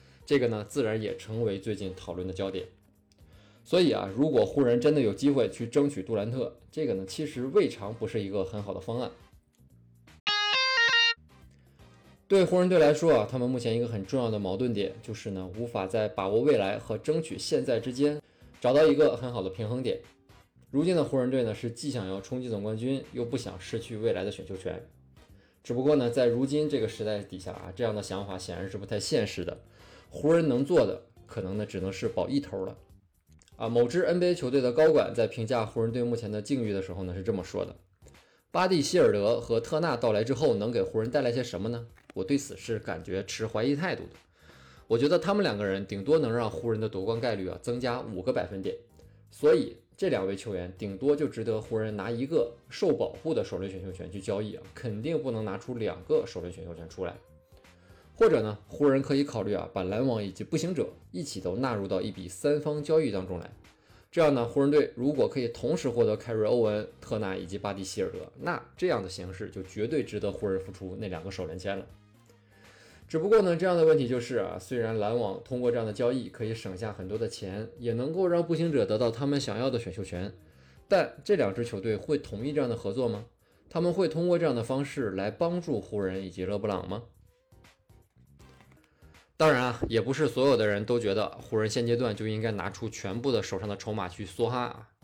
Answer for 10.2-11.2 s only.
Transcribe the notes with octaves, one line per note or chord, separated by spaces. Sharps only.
G#4
C5
A#4
C5
A#4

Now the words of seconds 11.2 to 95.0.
对湖人队来说啊，他们目前一个很重要的矛盾点就是呢，无法在把握未来和争取现在之间找到一个很好的平衡点。如今的湖人队呢，是既想要冲击总冠军，又不想失去未来的选秀权。只不过呢，在如今这个时代底下啊，这样的想法显然是不太现实的。湖人能做的，可能呢，只能是保一头了。啊，某支 NBA 球队的高管在评价湖人队目前的境遇的时候呢，是这么说的。巴蒂希尔德和特纳到来之后，能给湖人带来些什么呢？我对此是感觉持怀疑态度的。我觉得他们两个人顶多能让湖人的夺冠概率啊增加五个百分点，所以这两位球员顶多就值得湖人拿一个受保护的首轮选秀权去交易啊，肯定不能拿出两个首轮选秀权出来。或者呢，湖人可以考虑啊，把篮网以及步行者一起都纳入到一笔三方交易当中来。这样呢，湖人队如果可以同时获得凯瑞欧文、特纳以及巴蒂希尔德，那这样的形式就绝对值得湖人付出那两个首轮签了。只不过呢，这样的问题就是啊，虽然篮网通过这样的交易可以省下很多的钱，也能够让步行者得到他们想要的选秀权，但这两支球队会同意这样的合作吗？他们会通过这样的方式来帮助湖人以及勒布朗吗？当然啊，也不是所有的人都觉得湖人现阶段就应该拿出全部的手上的筹码去梭哈啊。